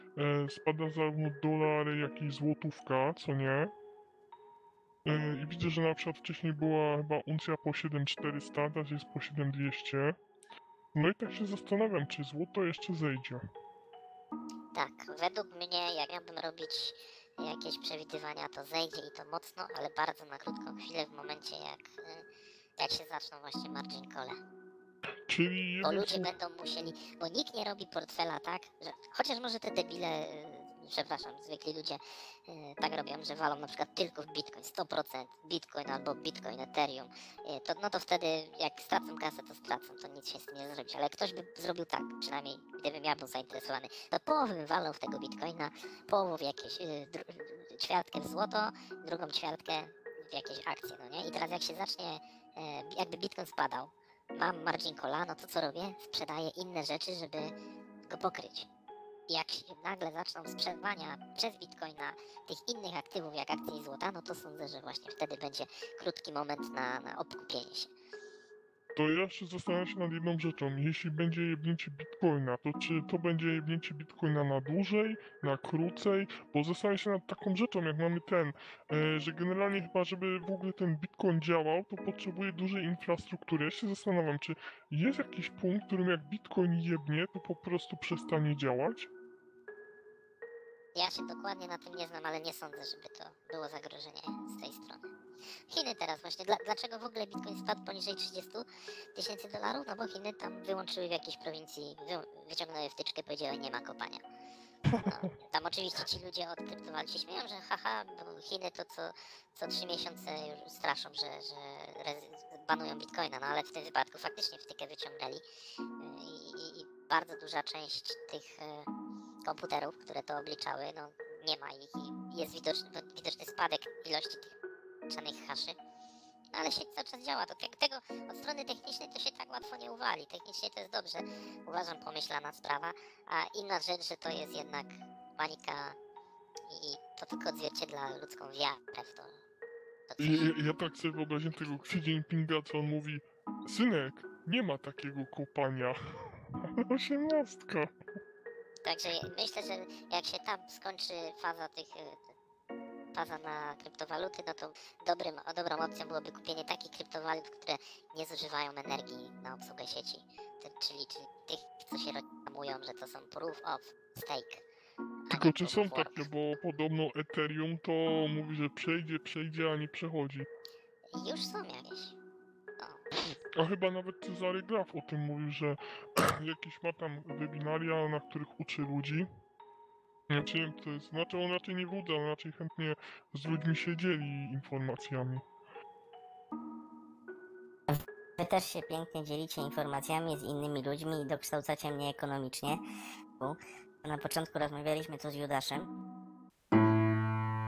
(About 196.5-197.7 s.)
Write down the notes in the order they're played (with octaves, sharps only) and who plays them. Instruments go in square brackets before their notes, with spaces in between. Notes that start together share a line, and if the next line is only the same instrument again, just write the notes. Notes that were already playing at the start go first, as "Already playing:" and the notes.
[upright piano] A2 [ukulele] E4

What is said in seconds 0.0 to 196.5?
e, spada zarówno dolar, jak i złotówka, co nie. E, I widzę, że na przykład wcześniej była chyba uncja po 7400, teraz jest po 7200. No i tak się zastanawiam, czy złoto jeszcze zejdzie. Tak, według mnie, jak miałbym robić jakieś przewidywania, to zejdzie i to mocno, ale bardzo na krótką chwilę w momencie, jak, y, jak się zaczną właśnie margin call. Czyli Bo ludzie będą musieli, bo nikt nie robi portfela tak, że chociaż może te debile, y, przepraszam, zwykli ludzie y, tak robią, że walą na przykład tylko w Bitcoin, 100% Bitcoin albo Bitcoin, Ethereum, y, to, no to wtedy jak stracą kasę, to stracą, to nic się z tym nie zrobić, ale ktoś by zrobił tak, przynajmniej gdybym ja był zainteresowany, to połowę bym walał w tego Bitcoina, połowę w jakieś, y, dru- ćwiartkę w złoto, drugą ćwiartkę w jakieś akcje, no nie? I teraz jak się zacznie, jakby Bitcoin spadał, mam margin cola, no to co robię? Sprzedaję inne rzeczy, żeby go pokryć. Jak się nagle zaczną sprzedawania przez Bitcoina tych innych aktywów, jak akcje i złota, no to sądzę, że właśnie wtedy będzie krótki moment na, na obkupienie się. To ja się zastanawiam się nad jedną rzeczą. Jeśli będzie jebnięcie bitcoina, to czy to będzie jebnięcie bitcoina na dłużej, na krócej? Bo zastanawiam się nad taką rzeczą, jak mamy ten, e, że generalnie chyba, żeby w ogóle ten bitcoin działał, to potrzebuje dużej infrastruktury. Ja się zastanawiam, czy jest jakiś punkt, w którym jak bitcoin jebnie, to po prostu przestanie działać? Ja się dokładnie na tym nie znam, ale nie sądzę, żeby to było zagrożenie z tej strony. Chiny teraz właśnie, dla, dlaczego w ogóle Bitcoin spadł poniżej 30 tysięcy dolarów? No bo Chiny tam wyłączyły w jakiejś prowincji, wy, wyciągnęły wtyczkę, powiedziały nie ma kopania. No, tam oczywiście ci ludzie od się śmieją, że haha, Chiny to co, co trzy miesiące już straszą, że, że banują Bitcoina, no ale w tym wypadku faktycznie wtykę wyciągnęli Yy, i, i, i bardzo duża część tych e, komputerów, które to obliczały, no nie ma ich i jest widoczny, widoczny spadek ilości tych czanych haszy. No, ale się cały czas działa. To te, tego od strony technicznej to się tak łatwo nie uwali. Technicznie to jest dobrze, uważam, pomyślana sprawa. A inna rzecz, że to jest jednak panika i to tylko odzwierciedla ludzką wiarę w to. to. Ja, ja, tak sobie wyobraziłem tego Xi Jinpinga, co on mówi, synek, nie ma takiego kopania. Osiemnastka. Także myślę, że jak się tam skończy faza tych e, faza na kryptowaluty, no to dobrym, dobrą opcją byłoby kupienie takich kryptowalut, które nie zużywają energii na obsługę sieci. Czyli, czyli tych, co się reklamują, że to są proof of stake. Tylko czy są takie, bo podobno Ethereum to mówi, że przejdzie, przejdzie, a nie przechodzi. Już są jakieś. A chyba nawet Cezary Graf o tym mówił, że jakieś ma tam webinaria, na których uczy ludzi. Nie wiem, to jest, znaczy on raczej nie wódza, on raczej chętnie z ludźmi się dzieli informacjami. Wy też się pięknie dzielicie informacjami z innymi ludźmi i dokształcacie mnie ekonomicznie. Na początku rozmawialiśmy tu z Judaszem.